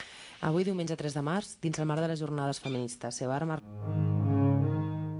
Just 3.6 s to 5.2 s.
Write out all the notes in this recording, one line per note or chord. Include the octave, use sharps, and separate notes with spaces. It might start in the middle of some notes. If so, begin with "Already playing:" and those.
Already playing: G#2
D#3
C#3
D#3